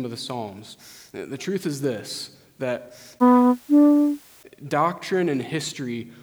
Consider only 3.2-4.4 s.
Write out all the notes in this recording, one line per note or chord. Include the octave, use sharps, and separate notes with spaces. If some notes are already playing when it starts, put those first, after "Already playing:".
Already playing: B3
D4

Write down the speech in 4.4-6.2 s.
doctrine and history